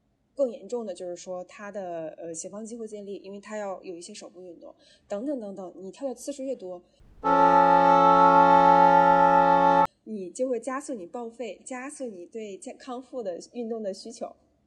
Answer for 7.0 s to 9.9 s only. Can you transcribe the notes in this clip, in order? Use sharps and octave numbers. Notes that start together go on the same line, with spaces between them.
F3 C#4 A4